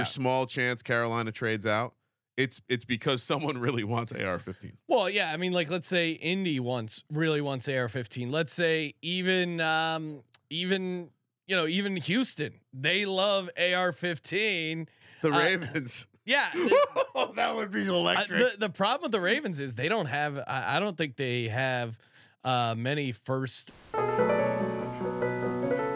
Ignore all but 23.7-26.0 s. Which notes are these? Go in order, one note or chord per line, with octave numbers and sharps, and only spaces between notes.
A4
B2 G#4
A4
F#3 A3 B4
D5
B2 C#5
F#3 A3
B2
F#3 B3
B2 B4
F#3 B3
C#3 C#5
B4
A4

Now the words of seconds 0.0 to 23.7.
your small chance Carolina trades out, it's it's because someone really wants AR 15. Well, yeah, I mean, like let's say Indy wants really wants AR-15. Let's say even um, even you know even Houston, they love AR-15. The Uh, Ravens. Yeah, oh, that would be electric. the the problem with the Ravens is they don't have. I, I don't think they have uh, many first.